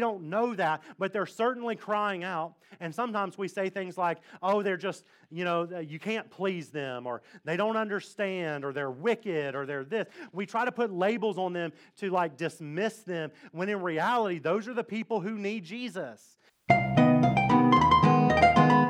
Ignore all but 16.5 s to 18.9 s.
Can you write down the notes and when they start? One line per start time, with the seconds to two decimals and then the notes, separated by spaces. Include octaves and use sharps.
16.70 C2 F5
16.96 C3 D#3 B3 D#5
17.23 C2 F5
17.37 G5
17.49 C3 D#3 B3 B5
17.72 C6
17.76 D#2
17.81 B5
17.91 C6
18.03 D#3 G#3 B3
18.30 D#2 D#5
18.37 G5
18.42 F5
18.56 D#3 G#3 B3 C6
18.70 B5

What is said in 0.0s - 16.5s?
don't know that but they're certainly crying out. And sometimes we say things like oh they're just you know you can't please them or they don't understand or they're wicked or they're this. We try to put labels on them to like dismiss them when in reality those are the people who need Jesus.